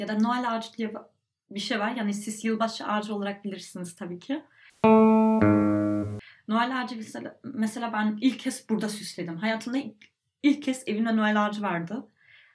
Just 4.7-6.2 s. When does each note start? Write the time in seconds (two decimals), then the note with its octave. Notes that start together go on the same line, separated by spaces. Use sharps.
4.84 A3
5.42 G#2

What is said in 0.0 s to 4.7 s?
Ya da Noel ağacı diye bir şey var. Yani siz yılbaşı ağacı olarak bilirsiniz tabii ki.